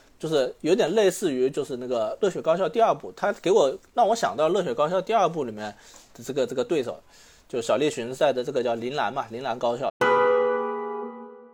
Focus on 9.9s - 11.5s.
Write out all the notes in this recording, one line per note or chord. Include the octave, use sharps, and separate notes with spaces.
A#3 G4 G#4 B4